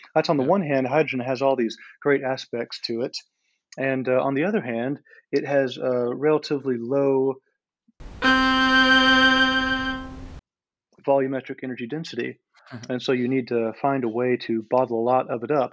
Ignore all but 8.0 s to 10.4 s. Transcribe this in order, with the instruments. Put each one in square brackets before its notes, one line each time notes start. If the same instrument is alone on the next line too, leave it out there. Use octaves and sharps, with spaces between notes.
[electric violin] C4 G6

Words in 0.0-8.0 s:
That's on the yeah. one hand, hydrogen has all these great aspects to it. And uh, on the other hand, it has a relatively low